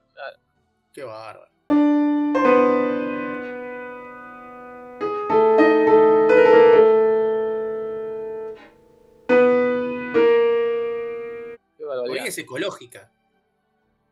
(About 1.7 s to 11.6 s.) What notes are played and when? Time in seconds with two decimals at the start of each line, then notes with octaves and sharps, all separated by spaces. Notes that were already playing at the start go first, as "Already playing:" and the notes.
Already playing: D4 D5
2.35 C5
2.45 B3 B4
5.01 G#4
5.30 A3 A4
5.58 D#4 D#5
5.87 A3 A4
6.29 B4
6.37 A#4
6.45 A4
6.53 A#3 A#4
6.73 A3 A4
9.29 B3 B4
10.14 A#3 A#4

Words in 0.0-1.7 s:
Claro, Qué bárbaro.